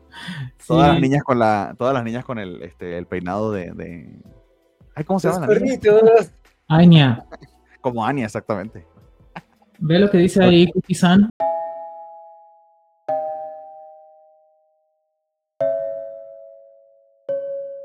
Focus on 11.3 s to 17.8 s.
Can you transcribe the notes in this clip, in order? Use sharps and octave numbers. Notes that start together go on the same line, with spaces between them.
E5 G#5
D#5 G5
C#5 E5
C#5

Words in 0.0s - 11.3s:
Todas las niñas con la, todas las niñas con el, este, el peinado de, de... Ay, ¿cómo se llama? Anya. Como Anya, exactamente. Ve lo que dice ahí, Cookie-san.